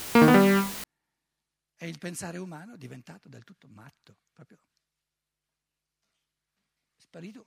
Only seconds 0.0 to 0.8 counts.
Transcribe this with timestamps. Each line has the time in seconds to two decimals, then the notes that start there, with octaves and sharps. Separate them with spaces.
0.15 A#3
0.21 D#3
0.28 B3
0.34 G3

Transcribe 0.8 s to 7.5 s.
è il pensare umano diventato del tutto matto, proprio sparito